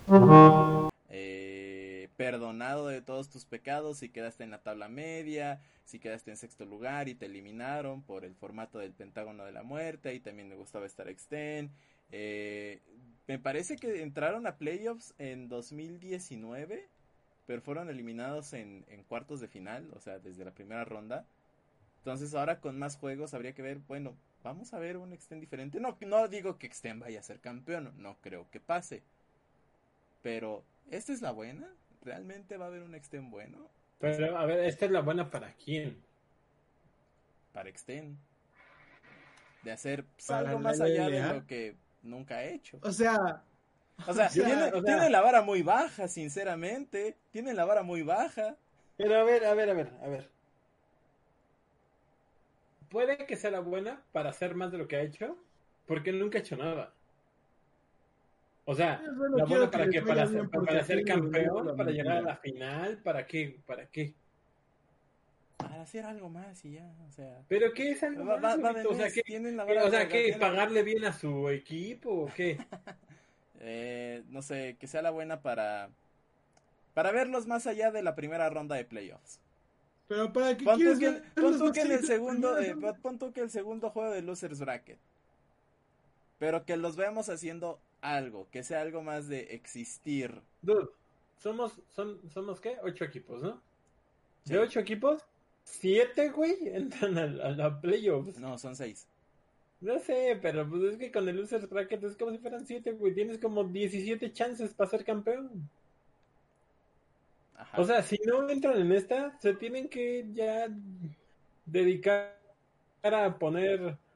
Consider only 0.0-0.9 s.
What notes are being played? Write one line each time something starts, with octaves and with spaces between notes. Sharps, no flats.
G3
B2
D#3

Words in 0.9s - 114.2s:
eh, perdonado de todos tus pecados si quedaste en la tabla media, si quedaste en sexto lugar y te eliminaron por el formato del Pentágono de la Muerte y también me gustaba estar extend. Eh, me parece que entraron a playoffs en 2019, pero fueron eliminados en, en cuartos de final, o sea, desde la primera ronda. Entonces ahora con más juegos habría que ver, bueno, vamos a ver un extend diferente. No, no digo que extend vaya a ser campeón, no creo que pase. Pero ¿Esta es la buena? ¿Realmente va a haber un extend bueno? Pero, a ver, ¿esta es la buena para quién? Para extend. De hacer pues, algo más allá de lo que nunca ha hecho. O sea... O sea, tiene, la vara muy baja, sinceramente. Tiene la vara muy baja. Pero a ver, a ver, a ver, a ver. Puede que sea la buena para hacer más de lo que ha hecho, porque nunca ha hecho nada. O sea, la buena para qué, para, ser, para ser campeón, para llegar a la final, ¿para qué? ¿Para qué? Para hacer algo más y ya, o sea. ¿Pero qué es algo más? o sea, ¿qué, o sea, ¿qué? ¿Pagarle bien a su equipo o qué? eh, no sé, que sea la buena para... Para verlos más allá de la primera ronda de playoffs. Pero para qué pon que, pon tú que en el segundo, eh, pon tú que el segundo juego de Losers Bracket. Pero que los veamos haciendo algo, que sea algo más de existir. Dude, somos, son, somos qué? Ocho equipos, ¿no? De ocho equipos, siete, güey, entran a, la playoffs. No, son seis. No sé, pero pues es que con el Losers Bracket es como si fueran siete, güey. Tienes como 17 chances para ser campeón. Ajá. O sea, si no entran en esta, se tienen que ya dedicar a poner